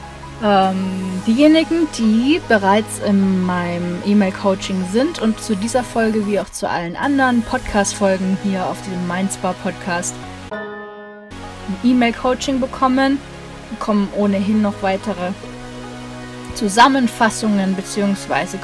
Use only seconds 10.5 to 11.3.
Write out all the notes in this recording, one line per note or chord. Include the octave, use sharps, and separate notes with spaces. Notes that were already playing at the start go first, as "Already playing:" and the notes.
G#3 A6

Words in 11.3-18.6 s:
ein E-Mail-Coaching bekommen, bekommen ohnehin noch weitere Zusammenfassungen bzw.